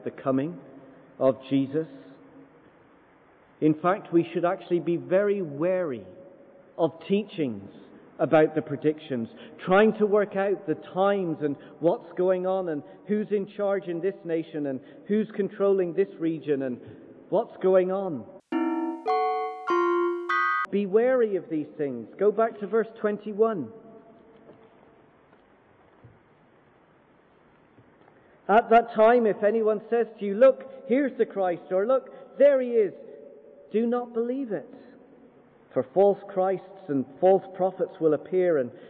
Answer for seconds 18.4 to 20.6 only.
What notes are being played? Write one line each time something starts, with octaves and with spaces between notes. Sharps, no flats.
C4 D#4 E4
A4 F#5 C#6
F4 C6 C#6 F6
C#6 D#6 F#6 G6 B6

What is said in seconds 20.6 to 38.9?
Be wary of these things. Go back to verse 21. At that time, if anyone says to you, Look, here's the Christ, or Look, there he is, do not believe it. For false Christs and false prophets will appear, and